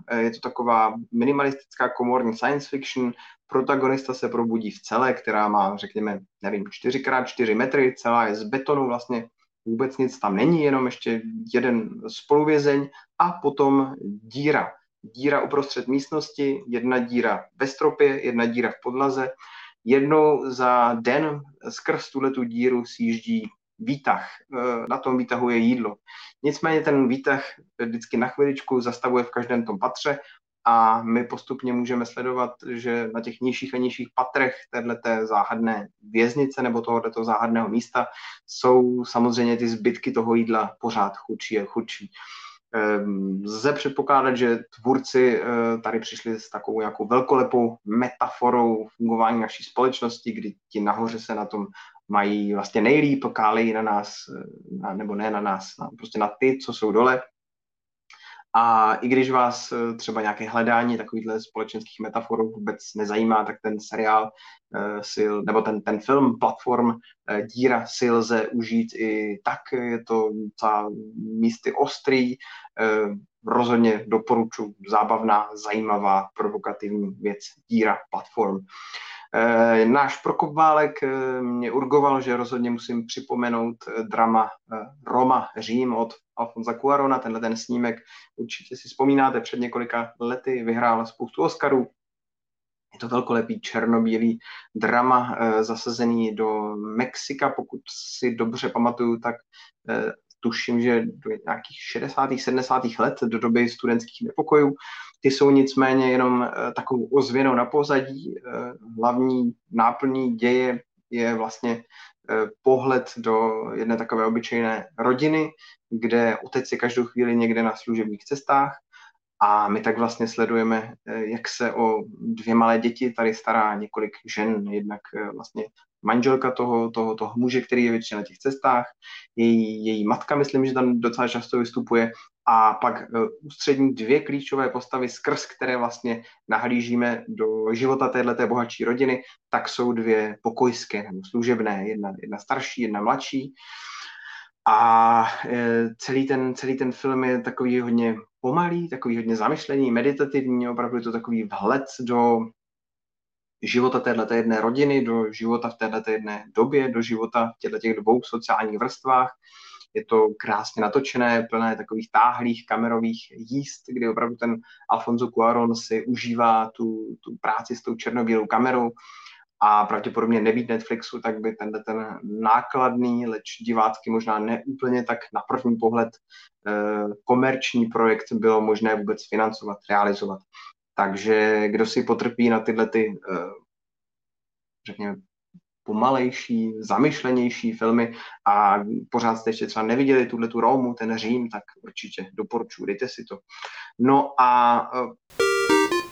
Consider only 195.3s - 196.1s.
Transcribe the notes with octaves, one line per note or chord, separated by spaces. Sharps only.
G4 A#4
D#4 G4
F4